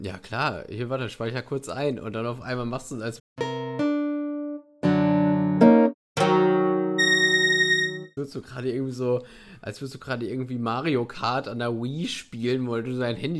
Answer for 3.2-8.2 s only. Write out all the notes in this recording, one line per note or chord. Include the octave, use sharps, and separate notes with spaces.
C3 A#4
D4
F#2 D3 F#3 D4
A#3 C#4 D#4
D#3 F#3
A#6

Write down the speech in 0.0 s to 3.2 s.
Ja, klar, hier, warte, speicher kurz ein und dann auf einmal machst du es, als